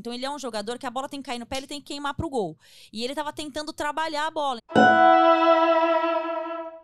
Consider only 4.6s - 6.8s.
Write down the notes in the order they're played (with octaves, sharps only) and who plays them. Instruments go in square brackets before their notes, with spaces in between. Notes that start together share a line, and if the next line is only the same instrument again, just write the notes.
[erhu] E4 [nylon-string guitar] F#5